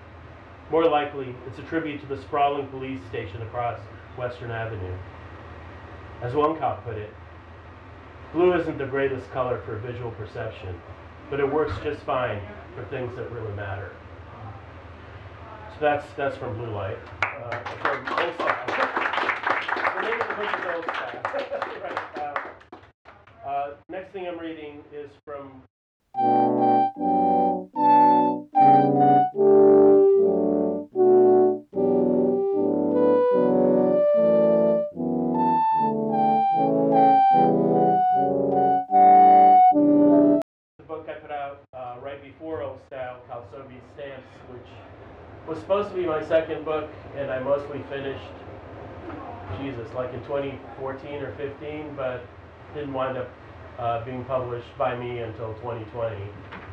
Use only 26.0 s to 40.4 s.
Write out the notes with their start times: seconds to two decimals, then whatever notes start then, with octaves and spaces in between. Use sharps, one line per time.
26.17 B2 A3 D4 G5
26.57 G5
26.97 G2 F#3 B3 D4 G5
27.75 B2 F#3 B3 D4 A5
28.55 C#3 G3 B3 D4 G5
28.96 F#5
29.35 D3 A3 D4 G4
30.15 G2 F#3 A3 D4
30.95 B2 A3 D4 F#4
31.74 E2 B2 F#3 B3 D4 G4
32.14 G4
32.53 A2 F#3 B3 D4
32.93 B4
33.33 E2 C#3 F#3 B3 D4
33.73 D5
34.13 F#2 E3 A3
34.93 F#2 E3 B3
35.32 A5
35.73 E2 D3 A3
36.12 G5
36.52 C#3 E3 A3 C#4
36.91 G5
37.32 E2 C#3 E3 G3 B3
37.72 F#5
38.11 F#2 C#3 G3 C#4
38.51 F#5
38.91 A2 G3 D4 F#5
39.71 E2 C#3 G3 D4
40.10 E5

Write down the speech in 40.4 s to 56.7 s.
the book I put out uh, right before Old Style called Soviet Stamps, which was supposed to be my second book, and I mostly finished, Jesus, like in 2014 or 15, but didn't wind up uh, being published by me until 2020.